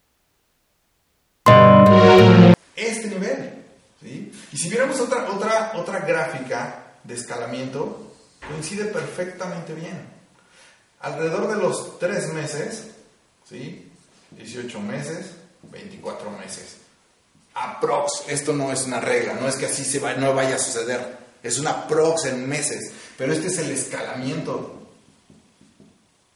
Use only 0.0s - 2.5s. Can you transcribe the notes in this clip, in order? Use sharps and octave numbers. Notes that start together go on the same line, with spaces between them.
G2 B2 D3 D#5 C6
G#2 F#3 F#4 A#4
A2 F3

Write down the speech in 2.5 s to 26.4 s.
este nivel. ¿sí? Y si viéramos otra, otra, otra gráfica de escalamiento, coincide perfectamente bien. Alrededor de los 3 meses, ¿sí? 18 meses, 24 meses aprox, esto no es una regla, no es que así se va, no vaya a suceder, es una prox en meses, pero este es el escalamiento.